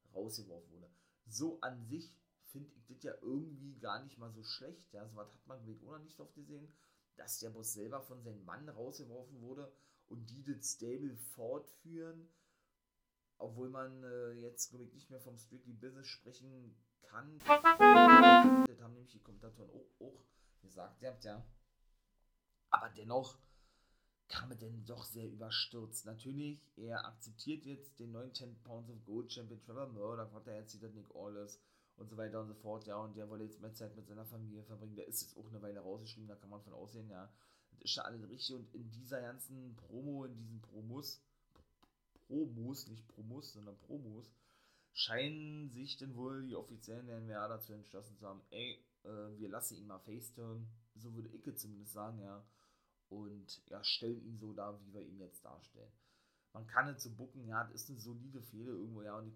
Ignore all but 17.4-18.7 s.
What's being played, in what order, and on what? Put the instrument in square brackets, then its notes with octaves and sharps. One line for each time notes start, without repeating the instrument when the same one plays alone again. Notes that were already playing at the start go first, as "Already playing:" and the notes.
[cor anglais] D4
E4
[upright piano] B3 [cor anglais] G#4
[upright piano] A3 B3 [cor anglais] F4
[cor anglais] E4
[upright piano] C4
[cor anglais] F4
[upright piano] B3
C4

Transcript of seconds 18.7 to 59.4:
Das haben nämlich die Kommentatoren auch, auch gesagt, ja, ja. Aber dennoch kam er denn doch sehr überstürzt. Natürlich, er akzeptiert jetzt den neuen 10 Pounds of Gold Champion Trevor Murdoch, hat er jetzt wieder Nick Aldis und so weiter und so fort, ja, und der wollte jetzt mehr Zeit mit seiner Familie verbringen. Der ist jetzt auch eine Weile rausgeschrieben, da kann man von aussehen, ja. Das ist schon alles richtig und in dieser ganzen Promo, in diesen Promos, Promos, nicht Promos, sondern Promos, scheinen sich denn wohl die offiziellen NWA dazu entschlossen zu haben, ey, äh, wir lassen ihn mal faceturn, so würde ich zumindest sagen, ja. Und ja, stellen ihn so dar, wie wir ihn jetzt darstellen. Man kann es so bucken, ja, das ist eine solide Fehde irgendwo, ja, und ich